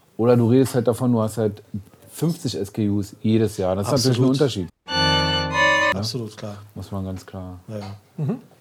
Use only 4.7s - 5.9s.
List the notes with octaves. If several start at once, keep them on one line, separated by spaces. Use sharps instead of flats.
F2 D#3 C4 D5 A5 F#6
D#4 C#5 D5 B5 C6 D#6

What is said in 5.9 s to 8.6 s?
Ne? Absolut, klar. Muss man ganz klar. Ja, ja.